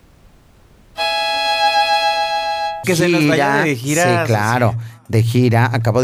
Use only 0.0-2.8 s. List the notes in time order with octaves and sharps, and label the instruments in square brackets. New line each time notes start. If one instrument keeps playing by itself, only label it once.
[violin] E5 G#5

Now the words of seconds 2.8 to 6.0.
que se nos vaya de gira. Sí, claro, de gira. Acabo